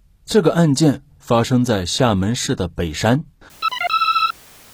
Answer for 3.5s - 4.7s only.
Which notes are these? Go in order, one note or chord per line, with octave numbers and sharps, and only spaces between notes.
E6
B5
F5
E6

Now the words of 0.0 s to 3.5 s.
这个案件发生在厦门市的北山，